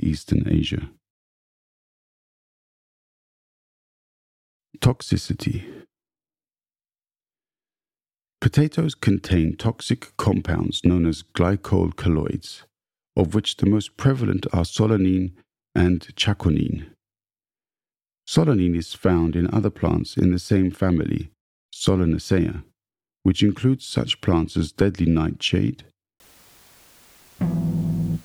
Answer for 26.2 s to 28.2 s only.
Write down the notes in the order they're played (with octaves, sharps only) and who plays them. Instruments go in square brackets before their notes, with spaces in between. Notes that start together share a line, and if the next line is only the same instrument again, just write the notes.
[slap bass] G#1 E3 F#3 B3